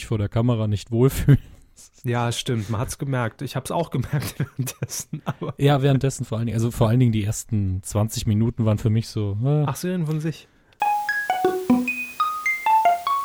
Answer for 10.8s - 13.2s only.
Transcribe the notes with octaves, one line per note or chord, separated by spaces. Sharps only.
G#5
G#6
F#5
F#4
B3
D#7
D#6
C7
A5
F5
C#6